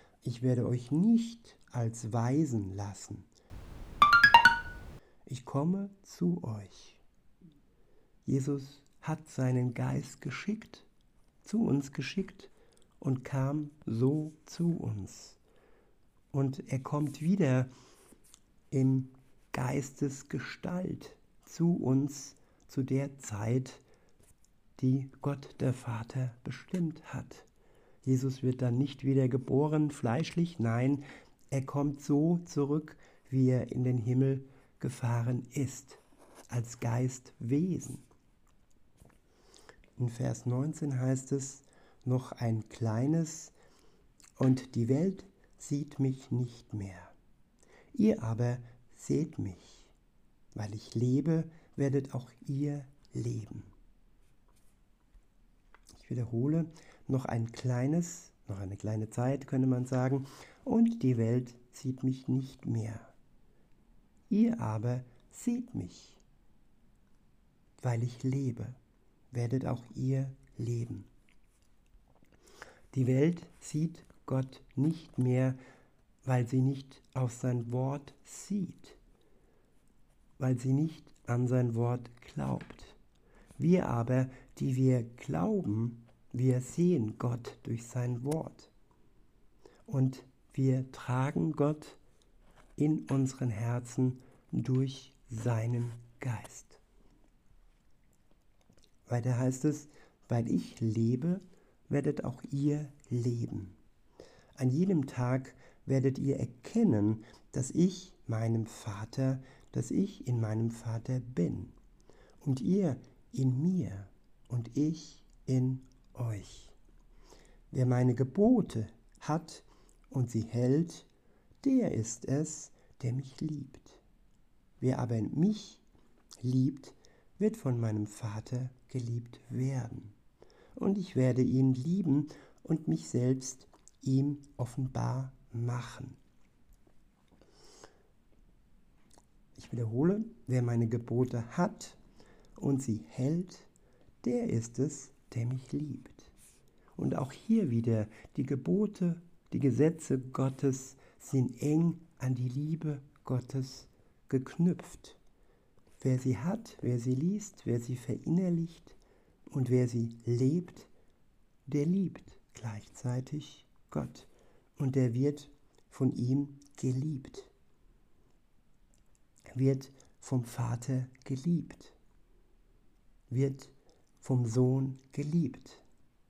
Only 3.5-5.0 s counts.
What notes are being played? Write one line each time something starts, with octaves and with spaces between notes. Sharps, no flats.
D6
F6
G#6
A#5
F#6